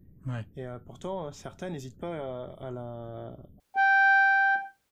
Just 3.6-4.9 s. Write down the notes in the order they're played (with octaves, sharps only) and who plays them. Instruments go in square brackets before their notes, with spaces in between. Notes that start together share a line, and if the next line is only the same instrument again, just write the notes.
[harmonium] G5